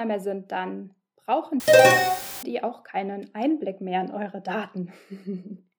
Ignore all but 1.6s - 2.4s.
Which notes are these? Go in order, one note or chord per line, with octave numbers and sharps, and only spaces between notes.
D#5
C5
G5
F#4
F#5